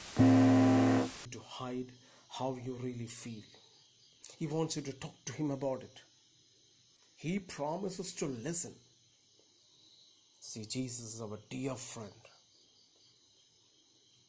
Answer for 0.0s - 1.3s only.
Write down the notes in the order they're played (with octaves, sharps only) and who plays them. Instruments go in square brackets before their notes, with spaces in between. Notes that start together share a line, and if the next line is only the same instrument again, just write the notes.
[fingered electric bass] A2 C4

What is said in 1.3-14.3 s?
to hide how you really feel. He wants you to talk to Him about it. He promises to listen. See, Jesus is our dear friend.